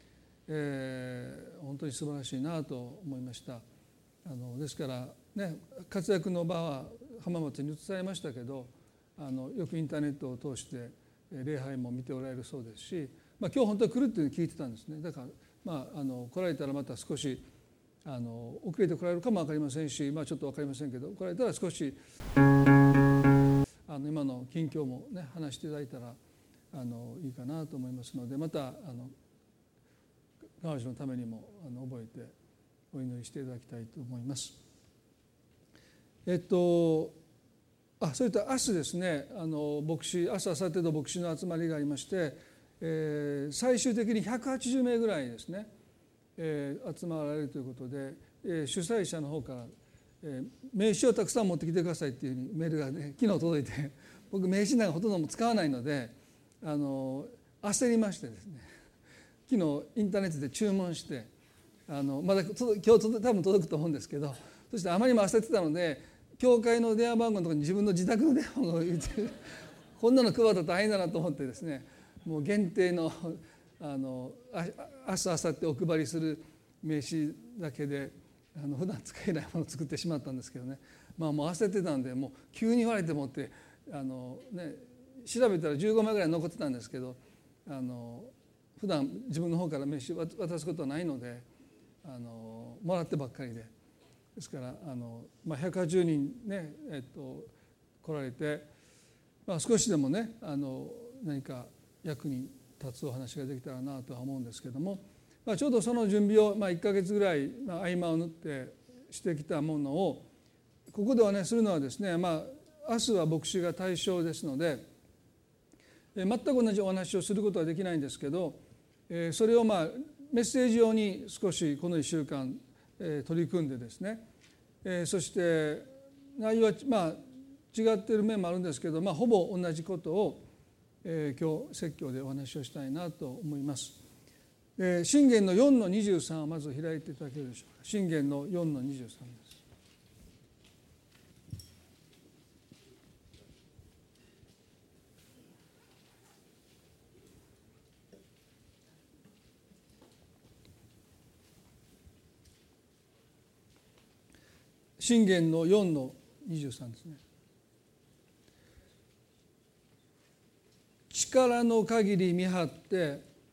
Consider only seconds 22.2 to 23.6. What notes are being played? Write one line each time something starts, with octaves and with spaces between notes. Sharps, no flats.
C#3
C#3
C#3
C#3